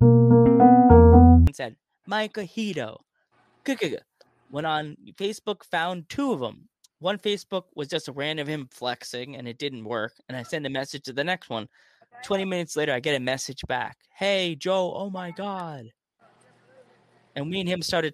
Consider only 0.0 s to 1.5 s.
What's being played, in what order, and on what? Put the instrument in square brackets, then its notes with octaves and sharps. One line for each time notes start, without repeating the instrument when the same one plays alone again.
[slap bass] B2 [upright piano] A#3
[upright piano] A#3
[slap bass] C4
[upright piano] B3
[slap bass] E2 [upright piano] A#3
[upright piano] B3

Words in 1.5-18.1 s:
and said Micah Hito. Went on Facebook, found two of them. One Facebook was just a random him flexing, and it didn't work. And I sent a message to the next one. 20 minutes later, I get a message back. Hey, Joe, oh my God. and me and him started